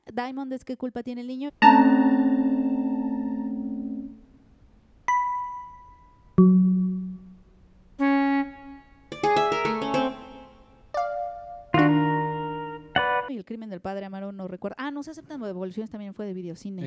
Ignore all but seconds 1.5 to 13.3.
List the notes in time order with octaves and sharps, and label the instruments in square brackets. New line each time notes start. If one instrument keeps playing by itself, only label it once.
[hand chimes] A3 C4 C#4 [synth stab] A5 A#5
[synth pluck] B5
F#3
[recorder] C#4
[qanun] D5
G#4
E5
A#4
A3
C#4
C4
[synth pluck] D5 F5
[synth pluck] D#3 D4 [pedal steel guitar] F4 F#4
[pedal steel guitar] A#4
B4 D5 F#5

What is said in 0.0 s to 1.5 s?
Diamond es ¿Qué culpa tiene el niño?